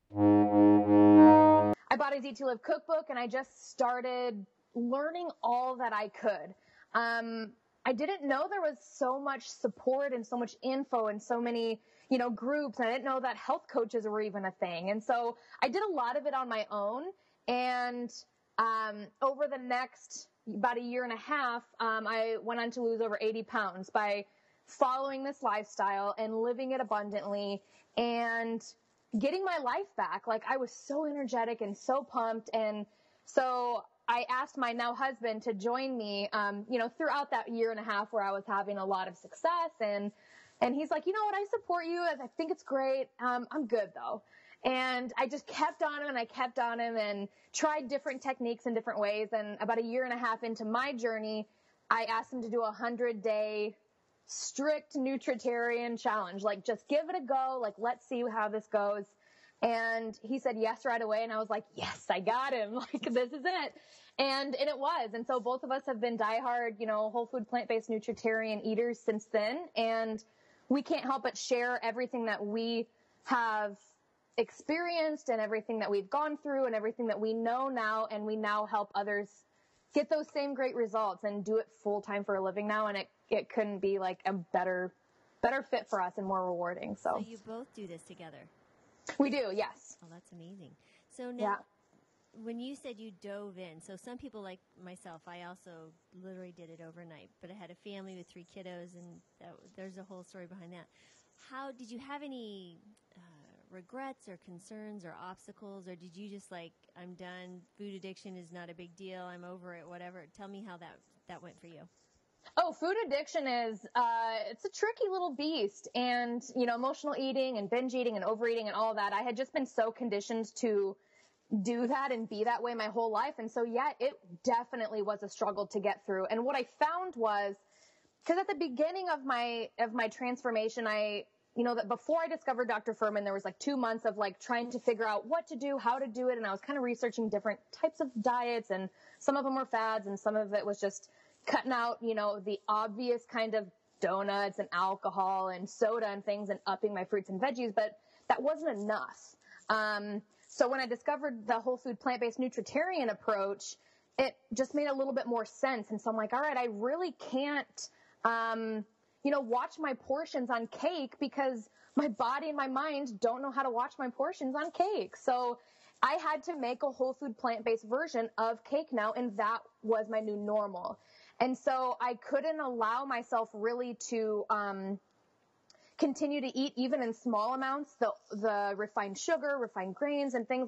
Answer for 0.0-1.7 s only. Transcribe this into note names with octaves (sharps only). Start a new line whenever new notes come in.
G#2
G#2
G#2
D#4
G#2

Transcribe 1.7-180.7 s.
I bought his Eat to Live cookbook and I just started learning all that I could. Um, I didn't know there was so much support and so much info and so many, you know, groups. I didn't know that health coaches were even a thing. And so I did a lot of it on my own. And um, over the next about a year and a half, um, I went on to lose over 80 pounds by following this lifestyle and living it abundantly and getting my life back. Like I was so energetic and so pumped. And so I asked my now husband to join me, um, you know, throughout that year and a half where I was having a lot of success. And, and he's like, you know what? I support you. I think it's great. Um, I'm good though. And I just kept on him and I kept on him and tried different techniques in different ways. And about a year and a half into my journey, I asked him to do a hundred day strict nutritarian challenge. Like just give it a go. Like let's see how this goes. And he said yes right away. And I was like, yes, I got him. Like this is it. And, and it was. And so both of us have been diehard, you know, whole food plant-based nutritarian eaters since then. And we can't help but share everything that we have experienced and everything that we've gone through and everything that we know now. And we now help others get those same great results and do it full time for a living now. And it, it couldn't be like a better, better fit for us and more rewarding. So, so you both do this together. We do, yes. Oh, that's amazing. So now. When you said you dove in, so some people like myself, I also literally did it overnight, but I had a family with three kiddos, and that, there's a whole story behind that. How did you have any uh, regrets or concerns or obstacles, or did you just like, I'm done, food addiction is not a big deal, I'm over it, whatever? Tell me how that that went for you. Oh, food addiction is, uh, it's a tricky little beast. And, you know, emotional eating and binge eating and overeating and all that. I had just been so conditioned to do that and be that way my whole life. And so, yeah, it definitely was a struggle to get through. And what I found was, because at the beginning of my, of my transformation, I, you know, that before I discovered Dr. Fuhrman, there was like two months of like trying to figure out what to do, how to do it. And I was kind of researching different types of diets and some of them were fads and some of it was just, cutting out, you know, the obvious kind of donuts and alcohol and soda and things and upping my fruits and veggies, but that wasn't enough. Um, so when I discovered the whole food plant-based nutritarian approach, it just made a little bit more sense. And so I'm like, all right, I really can't, um, you know, watch my portions on cake because my body and my mind don't know how to watch my portions on cake. So I had to make a whole food plant based version of cake now, and that was my new normal. And so I couldn't allow myself really to um, continue to eat, even in small amounts, the, the refined sugar, refined grains, and things